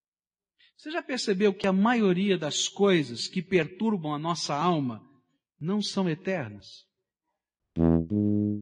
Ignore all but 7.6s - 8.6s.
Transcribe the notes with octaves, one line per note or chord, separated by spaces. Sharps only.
E2
G#2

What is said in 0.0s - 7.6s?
Você já percebeu que a maioria das coisas que perturbam a nossa alma não são eternas?